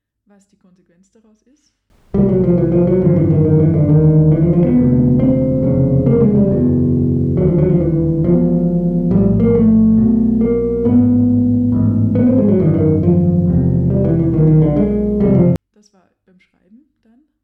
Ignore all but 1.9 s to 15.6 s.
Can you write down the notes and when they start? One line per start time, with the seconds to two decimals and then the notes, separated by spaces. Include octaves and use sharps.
2.14 C2 A#2 G3
2.29 F#3
2.44 F3
2.58 E3
2.72 F3
2.87 F#3
3.01 G#1 F#2 D3 F3
3.16 E3
3.30 D#3
3.45 D#3
3.60 E3
3.74 D3
3.88 E1 D#2 D3 D#3
4.32 E3
4.43 F3
4.53 F3
4.64 B3
4.75 E1 D2 C3
5.20 C4
5.63 F1 E2 C#3
6.06 A#3
6.21 G#3
6.35 G3
6.50 F#1 E2 B2
7.37 E1 D#2 D3 F#3
7.47 F3
7.59 F#3
7.69 F3
7.81 E3
8.24 E1 E2 B2 F3
9.11 A#1 A2 G3
9.40 A#3
9.55 A3
9.98 B1 B2
10.41 A#3
10.85 A1 G#2 B3
11.72 A1 G#2
12.15 B3
12.27 C4
12.38 G#3
12.48 F#3
12.60 G#1 F#2 D3 E3
12.74 D#3
13.03 F3
13.46 E1 E2 C3
13.90 G3
14.05 E3
14.19 E3
14.33 B1 A#2 D#3
14.47 D#3
14.62 D3
14.77 G#3
15.20 F#1 F2 C3 G3
15.35 F3